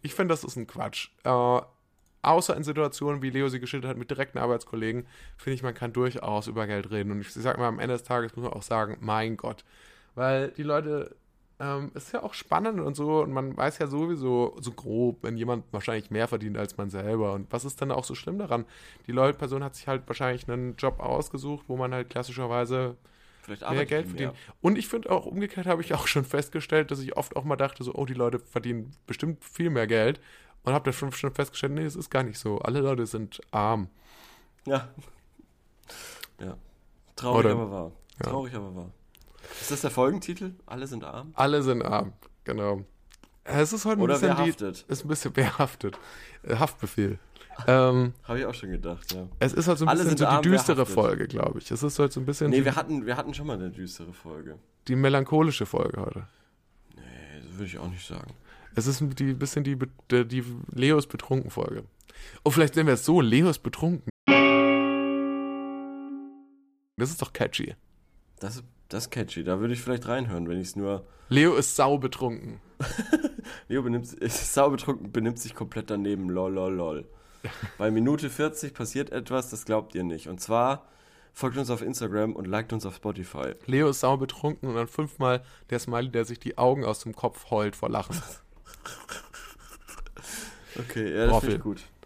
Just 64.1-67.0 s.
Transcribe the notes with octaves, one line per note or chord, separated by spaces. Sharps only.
C#4 G4 C#5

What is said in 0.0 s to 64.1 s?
Ich finde, das ist ein Quatsch. Äh, außer in Situationen, wie Leo sie geschildert hat, mit direkten Arbeitskollegen, finde ich, man kann durchaus über Geld reden. Und ich sag mal, am Ende des Tages muss man auch sagen, mein Gott. Weil die Leute, ähm, ist ja auch spannend und so, und man weiß ja sowieso so grob, wenn jemand wahrscheinlich mehr verdient als man selber. Und was ist dann auch so schlimm daran? Die Leute, Person hat sich halt wahrscheinlich einen Job ausgesucht, wo man halt klassischerweise mehr Geld ich verdienen. Und ich finde auch umgekehrt habe ich auch schon festgestellt, dass ich oft auch mal dachte, so, oh, die Leute verdienen bestimmt viel mehr Geld. Und habe dann schon, schon festgestellt, nee, es ist gar nicht so. Alle Leute sind arm. Ja. Ja. Traurig, Oder- aber wahr. Ja. Traurig, aber wahr. Ist das der Folgentitel? Alle sind arm? Alle sind arm, genau. Es ist heute ein Oder bisschen wer die, ist ein bisschen wer haftet. Äh, Haftbefehl. Ähm, Habe ich auch schon gedacht, ja. es ist halt so ein Alle bisschen so die düstere haftet? Folge, glaube ich. Es ist halt so ein bisschen Nee, wir hatten, wir hatten schon mal eine düstere Folge. die melancholische Folge heute. Nee, das würde ich auch nicht sagen. Es ist ein die, bisschen die, die, die Leos betrunken Folge. Oh, vielleicht nennen wir es so, Leos betrunken.